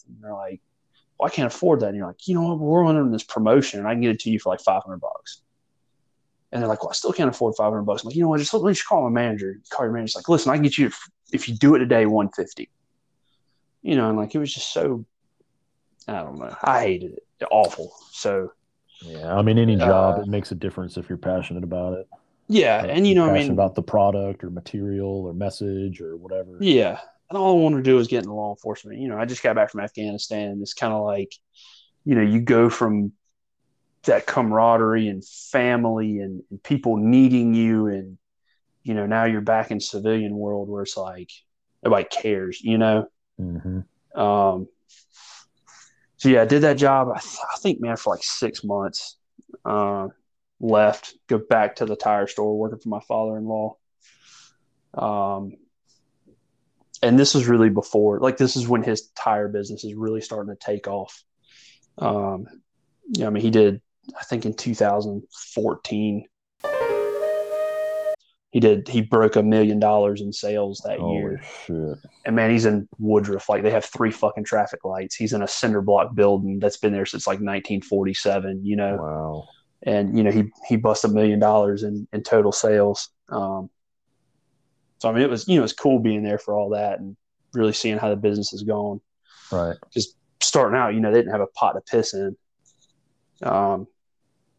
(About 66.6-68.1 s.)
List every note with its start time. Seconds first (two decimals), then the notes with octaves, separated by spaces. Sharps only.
66.64 D5
66.73 C5
66.81 A#4
66.89 G#4 D5
67.13 D5
67.20 D#5
67.50 D#5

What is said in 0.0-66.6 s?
And they're like, well, I can't afford that. And you're like, you know what? We're running this promotion and I can get it to you for like 500 bucks. And they're like, well, I still can't afford 500 bucks. I'm like, you know what? Just let me just call my manager. Call your manager. It's like, listen, I can get you, if you do it today, 150. You know, and like, it was just so, I don't know. I hated it. Awful. So, yeah. I mean, any job, uh, it makes a difference if you're passionate about it. Yeah, and you know, I mean, about the product or material or message or whatever. Yeah, and all I want to do is get into law enforcement. You know, I just got back from Afghanistan. It's kind of like, you know, you go from that camaraderie and family and, and people needing you and you know, now you're back in civilian world where it's like nobody cares, you know. hmm Um, so yeah, I did that job. I, th- I think, man, for like six months. Uh, left, go back to the tire store, working for my father-in-law. Um, and this was really before, like, this is when his tire business is really starting to take off. Um, yeah, I mean, he did, I think, in 2014,